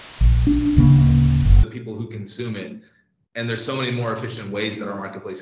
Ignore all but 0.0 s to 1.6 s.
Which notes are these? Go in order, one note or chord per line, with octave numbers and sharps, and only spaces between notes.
A#1
D4
D1 C#3 A#3
F#1